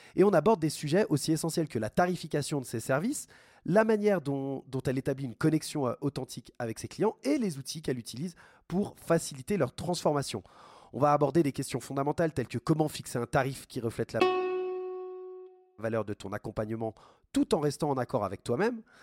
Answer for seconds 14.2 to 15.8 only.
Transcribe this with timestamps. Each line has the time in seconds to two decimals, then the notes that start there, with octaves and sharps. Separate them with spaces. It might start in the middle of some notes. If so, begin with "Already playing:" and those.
14.21 F#4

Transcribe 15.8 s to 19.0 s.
valeur de ton accompagnement tout en restant en accord avec toi-même.